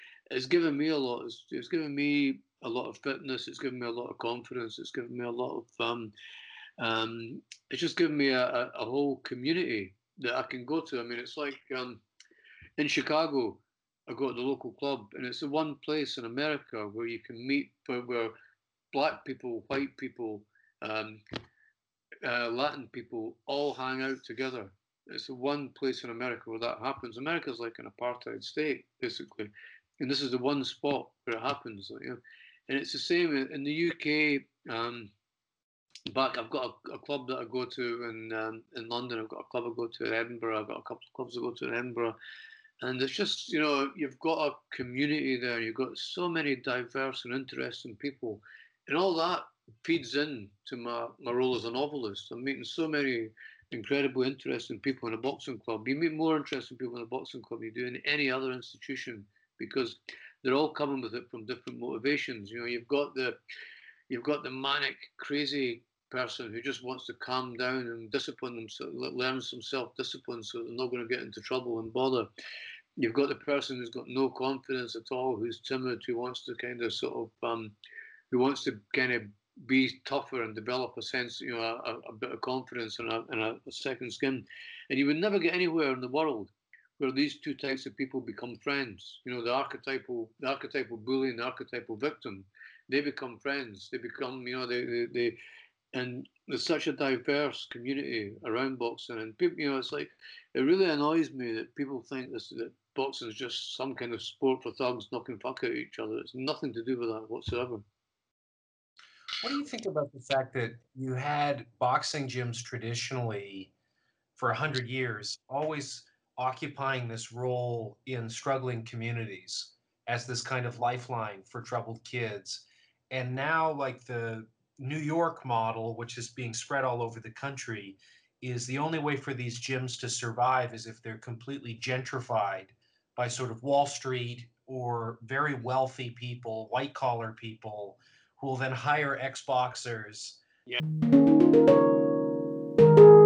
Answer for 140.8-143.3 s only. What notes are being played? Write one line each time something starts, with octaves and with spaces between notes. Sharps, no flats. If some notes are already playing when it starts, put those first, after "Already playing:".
Already playing: D#3
A#3
C#4
D#4
F4
A#4
C#3 F3 G#3 C#5
D#3 G#3 A#4
G#4